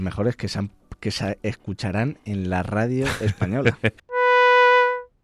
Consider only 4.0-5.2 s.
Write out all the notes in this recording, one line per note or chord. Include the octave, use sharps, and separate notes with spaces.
B4